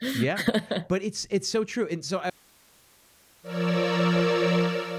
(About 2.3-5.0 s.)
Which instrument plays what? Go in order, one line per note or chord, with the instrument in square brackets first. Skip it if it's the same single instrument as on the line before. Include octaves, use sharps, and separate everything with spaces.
[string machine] F3 A#4 C#5 D5 E6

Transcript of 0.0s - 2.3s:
yeah. But it's it's so true. And so I